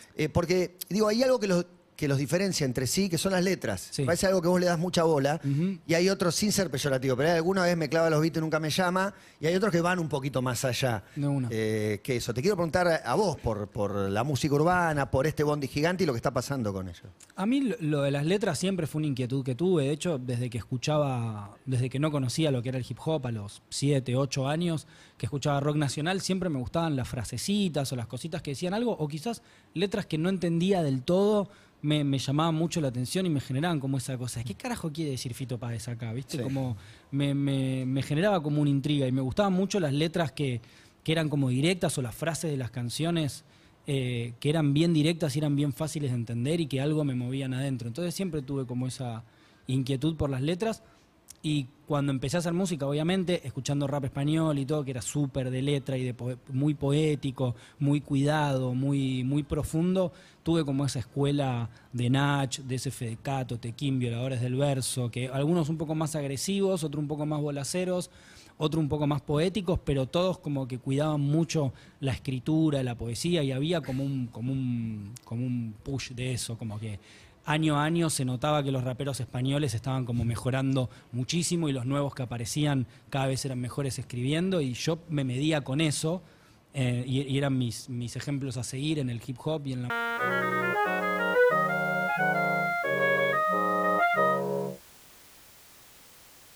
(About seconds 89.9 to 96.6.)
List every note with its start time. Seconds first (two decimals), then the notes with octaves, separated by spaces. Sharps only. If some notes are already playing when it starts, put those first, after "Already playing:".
Already playing: A#3
90.17 C#2 B2 F#3 B3
90.29 C#4
90.40 D#4
90.51 D#4
90.62 F4
90.74 G#4
90.84 G#2 F#3 F#4
91.00 G#4
91.17 A#4
91.34 B4
91.50 D#2 D#3 F#3 D#5
91.67 F5
92.09 G#5
92.17 G#2 D#3 F#3 F#5
92.33 F5
92.83 D#2 C#3 F#3 C#5
93.00 C#5
93.17 C#5
93.33 D#5
93.49 G#2 F#3
93.83 D#5
93.99 F5
94.15 C#2 C#3 F#3 D#5